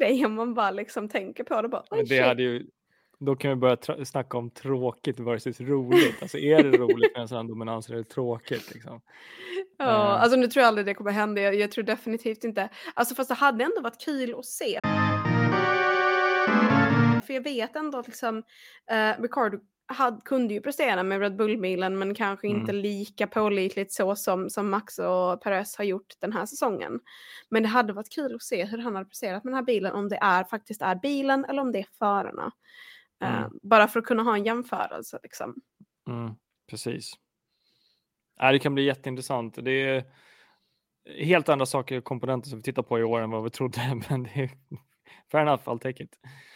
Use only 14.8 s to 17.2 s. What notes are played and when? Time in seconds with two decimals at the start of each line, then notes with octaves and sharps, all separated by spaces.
14.84 G#2 D#3 C4 D#5 A5
15.25 A#2 D#3 F3 A#4
15.52 F#4 G4 C#5 D5
16.47 G#3 A3 B3 D4 C5 E5
16.70 A2 C#3 C#4 A4 F5
16.90 A#2 D3 A#3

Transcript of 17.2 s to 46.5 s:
För jag vet ändå att liksom, uh, Ricardo hade, kunde ju prestera med Red Bull-bilen men kanske mm. inte lika pålitligt så som, som Max och Perez har gjort den här säsongen. Men det hade varit kul att se hur han hade presterat med den här bilen, om det är faktiskt är bilen eller om det är förarna. Mm. Uh, bara för att kunna ha en jämförelse. Liksom. Mm, precis. Äh, det kan bli jätteintressant. Det är helt andra saker och komponenter som vi tittar på i år än vad vi trodde, men det är fair enough, I'll take it.